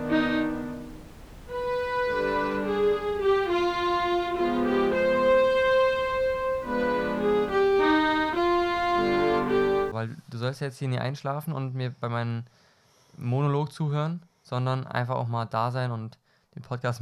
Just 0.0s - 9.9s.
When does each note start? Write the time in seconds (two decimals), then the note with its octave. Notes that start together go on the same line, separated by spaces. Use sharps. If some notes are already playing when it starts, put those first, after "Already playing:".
Already playing: D#3 B3 D4
0.08 D#4
1.51 B4
2.09 D3 G3 D4
2.65 G#4
3.23 G4
3.51 F4
4.36 F3 G#3 B3 F4
4.66 G4
4.94 C5
6.65 F3 G#3 B3 D4 B4
7.22 G#4
7.51 G4
7.79 D#4
8.36 F4
8.93 D3 G3 B3 D4
9.50 G4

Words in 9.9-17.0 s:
Weil du sollst ja jetzt hier nie einschlafen und mir bei meinem Monolog zuhören, sondern einfach auch mal da sein und den Podcast